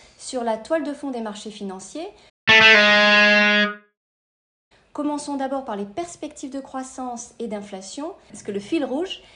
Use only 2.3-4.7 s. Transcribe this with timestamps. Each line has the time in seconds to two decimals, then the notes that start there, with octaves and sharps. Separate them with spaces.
2.49 A3
2.61 A3
2.74 G#3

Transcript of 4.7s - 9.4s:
Commençons d'abord par les perspectives de croissance et d'inflation, parce que le fil rouge